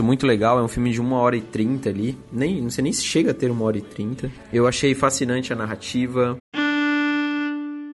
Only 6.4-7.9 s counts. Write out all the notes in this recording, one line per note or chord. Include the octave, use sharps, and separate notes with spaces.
D4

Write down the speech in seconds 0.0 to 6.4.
muito legal, é um filme de uma hora e trinta ali. Nem, não sei nem se chega a ter uma hora e trinta. Eu achei fascinante a narrativa.